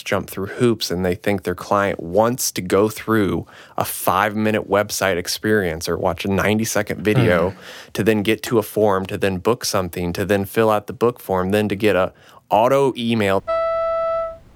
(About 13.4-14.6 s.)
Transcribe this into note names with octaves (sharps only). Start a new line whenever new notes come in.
E5